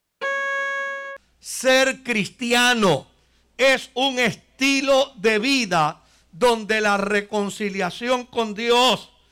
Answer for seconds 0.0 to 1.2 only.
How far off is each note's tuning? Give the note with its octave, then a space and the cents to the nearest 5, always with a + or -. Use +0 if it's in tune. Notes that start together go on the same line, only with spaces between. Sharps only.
C#5 -10